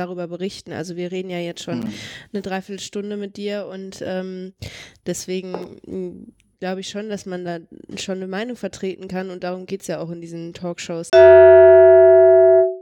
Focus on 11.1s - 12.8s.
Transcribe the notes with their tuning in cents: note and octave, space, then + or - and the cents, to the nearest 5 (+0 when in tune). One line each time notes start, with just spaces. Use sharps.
F#4 +20 E5 +0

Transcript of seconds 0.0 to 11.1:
darüber berichten. Also wir reden ja jetzt schon mhm. eine Dreiviertelstunde mit dir und ähm, deswegen glaube ich schon, dass man da schon eine Meinung vertreten kann und darum geht's ja auch in diesen Talkshows.